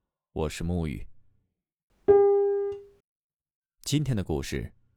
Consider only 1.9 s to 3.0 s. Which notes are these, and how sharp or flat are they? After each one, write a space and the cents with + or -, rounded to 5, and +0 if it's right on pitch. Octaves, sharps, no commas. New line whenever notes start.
G4 +40